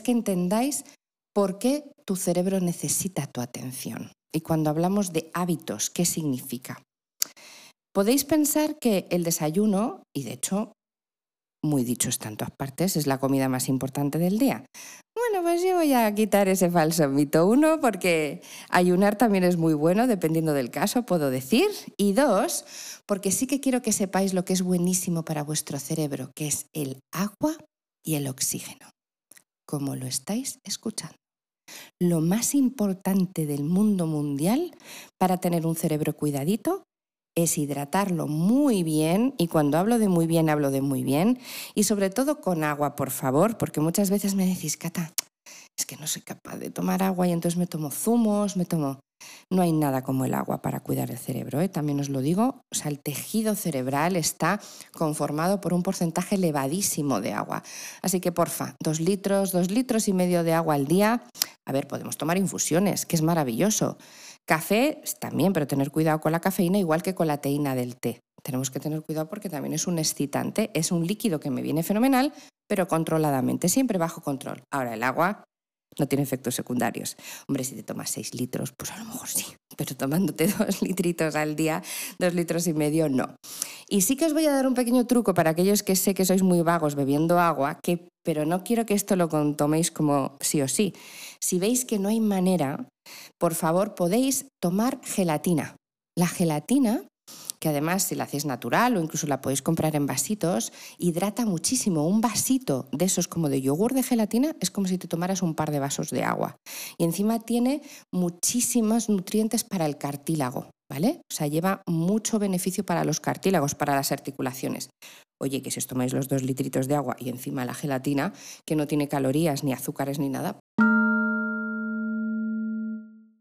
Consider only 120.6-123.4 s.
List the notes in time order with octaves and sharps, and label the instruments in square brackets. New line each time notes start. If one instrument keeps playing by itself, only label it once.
[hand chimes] A3 F6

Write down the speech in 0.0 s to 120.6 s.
que entendáis por qué tu cerebro necesita tu atención. Y cuando hablamos de hábitos, ¿qué significa? Podéis pensar que el desayuno, y de hecho muy dicho está en todas partes, es la comida más importante del día. Bueno, pues yo voy a quitar ese falso mito. Uno, porque ayunar también es muy bueno, dependiendo del caso, puedo decir. Y dos, porque sí que quiero que sepáis lo que es buenísimo para vuestro cerebro, que es el agua y el oxígeno, como lo estáis escuchando. Lo más importante del mundo mundial para tener un cerebro cuidadito es hidratarlo muy bien, y cuando hablo de muy bien, hablo de muy bien, y sobre todo con agua, por favor, porque muchas veces me decís, Cata, es que no soy capaz de tomar agua y entonces me tomo zumos, me tomo... No hay nada como el agua para cuidar el cerebro, ¿eh? también os lo digo. O sea, el tejido cerebral está conformado por un porcentaje elevadísimo de agua. Así que, porfa, dos litros, dos litros y medio de agua al día. A ver, podemos tomar infusiones, que es maravilloso. Café también, pero tener cuidado con la cafeína igual que con la teína del té. Tenemos que tener cuidado porque también es un excitante, es un líquido que me viene fenomenal, pero controladamente, siempre bajo control. Ahora, el agua no tiene efectos secundarios. Hombre, si te tomas 6 litros, pues a lo mejor sí, pero tomándote dos litritos al día, dos litros y medio, no. Y sí que os voy a dar un pequeño truco para aquellos que sé que sois muy vagos bebiendo agua, que, pero no quiero que esto lo toméis como sí o sí. Si veis que no hay manera, por favor podéis tomar gelatina. La gelatina que además si la hacéis natural o incluso la podéis comprar en vasitos, hidrata muchísimo. Un vasito de esos como de yogur de gelatina es como si te tomaras un par de vasos de agua. Y encima tiene muchísimos nutrientes para el cartílago, ¿vale? O sea, lleva mucho beneficio para los cartílagos, para las articulaciones. Oye, que si os tomáis los dos litritos de agua y encima la gelatina, que no tiene calorías, ni azúcares, ni nada,